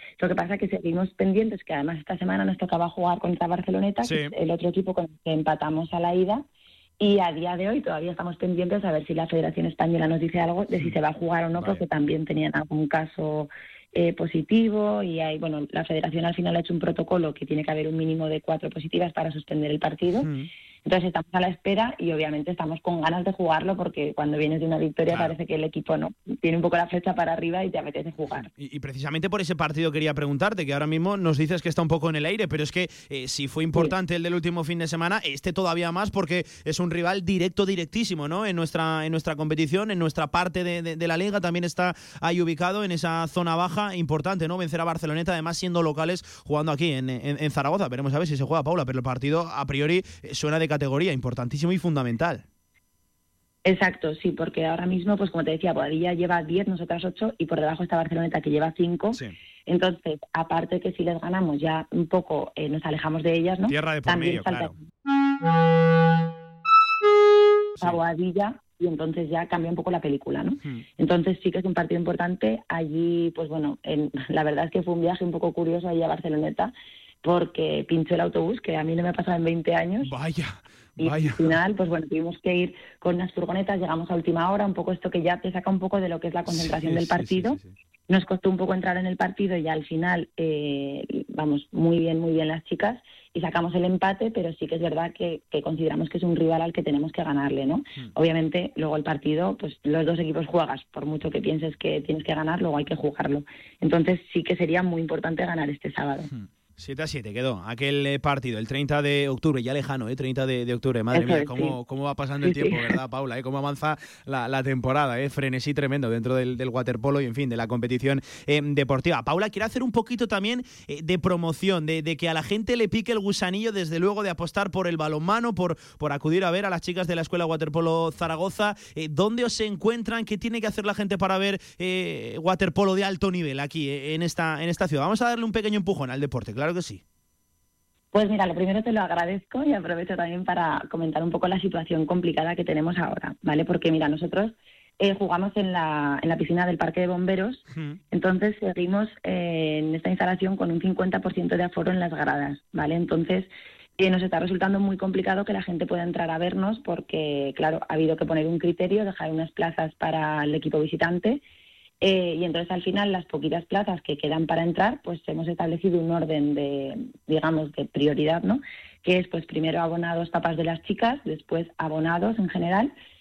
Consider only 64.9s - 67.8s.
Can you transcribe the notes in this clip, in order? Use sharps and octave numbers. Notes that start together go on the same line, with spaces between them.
C#4
E3
E6
G#4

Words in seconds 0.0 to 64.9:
Lo que pasa es que seguimos pendientes, que además esta semana nos tocaba jugar contra Barceloneta, que es el otro equipo con el que empatamos a la ida. Y a día de hoy todavía estamos pendientes a ver si la Federación Española nos dice algo de si se va a jugar o no, porque también tenían algún caso eh, positivo y hay, bueno, la Federación al final ha hecho un protocolo que tiene que haber un mínimo de cuatro positivas para suspender el partido. Entonces estamos a la espera y obviamente estamos con ganas de jugarlo porque cuando vienes de una victoria parece que el equipo no tiene un poco la flecha para arriba y te apetece jugar. Y, precisamente por ese partido quería preguntarte, que ahora mismo nos dices que está un poco en el aire, pero es que eh, si fue importante el del último fin de semana, este todavía más porque es un rival directo, directísimo, ¿no? En nuestra, en nuestra competición, en nuestra parte de, la liga, también está ahí ubicado en esa zona baja, importante, ¿no? Vencer a Barceloneta, además siendo locales, jugando aquí en, en Zaragoza. Veremos a ver si se juega Paula, pero el partido a priori eh, suena de categoría, importantísimo y fundamental. Exacto, sí, porque ahora mismo, pues como te decía, Boadilla lleva 10, nosotras 8 y por debajo está Barceloneta que lleva 5. Entonces, aparte que si les ganamos ya un poco eh, nos alejamos de ellas, ¿no? Tierra de por También medio, claro.